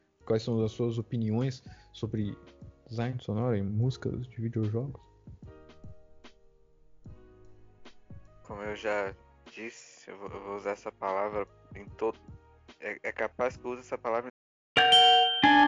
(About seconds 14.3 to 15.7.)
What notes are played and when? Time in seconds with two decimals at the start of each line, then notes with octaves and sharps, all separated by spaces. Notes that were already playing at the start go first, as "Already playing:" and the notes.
14.77 A#4 F#5 G6
14.92 G7
15.44 D4 G#5